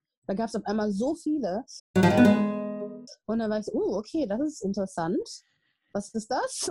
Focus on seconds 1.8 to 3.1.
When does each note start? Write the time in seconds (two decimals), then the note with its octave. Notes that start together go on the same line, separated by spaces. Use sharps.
1.96 F#3
2.03 F3
2.10 D#3
2.17 B3
2.25 G#3